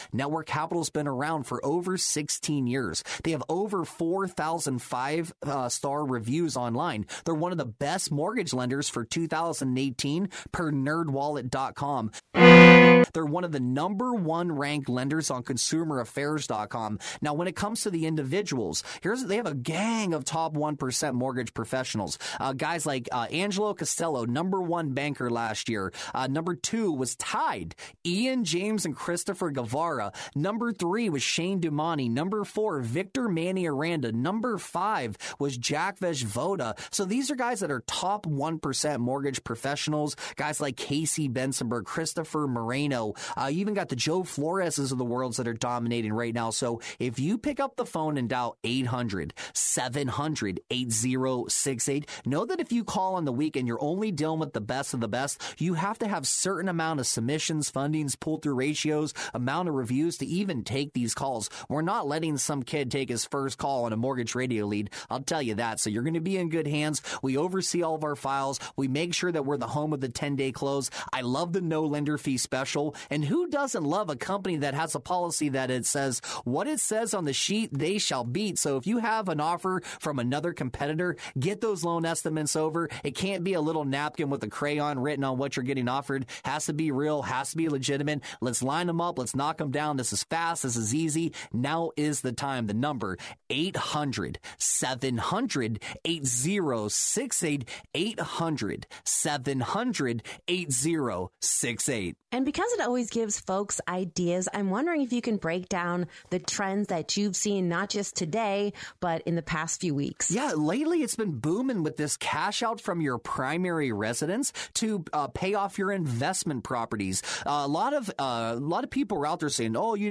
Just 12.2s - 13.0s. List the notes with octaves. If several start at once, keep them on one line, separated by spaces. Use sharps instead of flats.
F3 B3